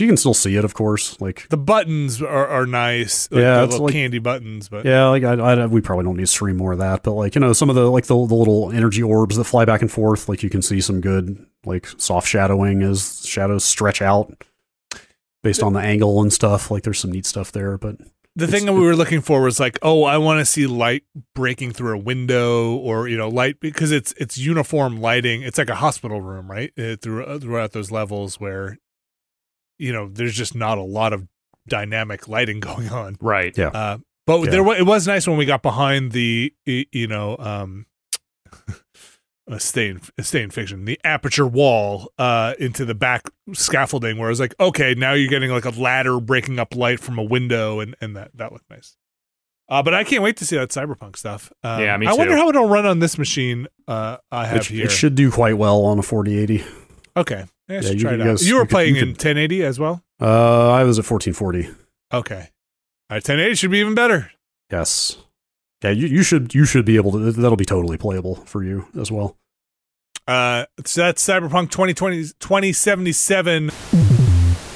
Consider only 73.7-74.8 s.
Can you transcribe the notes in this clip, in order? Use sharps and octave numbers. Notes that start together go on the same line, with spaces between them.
E3
G2
A#2
B2
F2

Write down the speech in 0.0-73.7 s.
You can still see it, of course. Like The buttons are, are nice. Like Yeah, it's little like- candy buttons. But Yeah, like I, I, we probably don't need to stream more of that, but like you know, some of the like the, the little energy orbs that fly back and forth, like you can see some good like soft shadowing as shadows stretch out based on the angle and stuff. Like there's some neat stuff there, but the thing that we were looking for was like, oh, I want to see light breaking through a window, or you know, light because it's it's uniform lighting. It's like a hospital room, right? Uh, through uh, throughout those levels where, you know, there's just not a lot of dynamic lighting going on. Right. Yeah. Uh, but Yeah. there wa- it was nice when we got behind the you know um a stay in, a stay in fiction the aperture wall uh into the back scaffolding where I was like okay now you're getting like a ladder breaking up light from a window and and that that looked nice. Uh, but I can't wait to see that cyberpunk stuff. Um, Yeah, me too. I wonder how it'll run on this machine. Uh, I have it, sh- here. it should do quite well on a 4080. okay, yeah, I should you- try it out. you were you could- playing you in could- 1080 as well. Uh, I was at 1440. Okay, all right, 1080 should be even better. Yes. Yeah, you, you should you should be able to. That'll be totally playable for you as well. Uh, so that's Cyberpunk 2020, 2077.